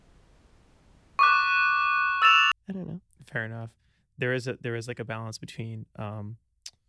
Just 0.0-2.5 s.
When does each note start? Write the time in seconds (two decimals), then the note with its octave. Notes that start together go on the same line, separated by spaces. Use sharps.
1.19 C#6 D6 F#6
2.22 E6 A6 E7 F7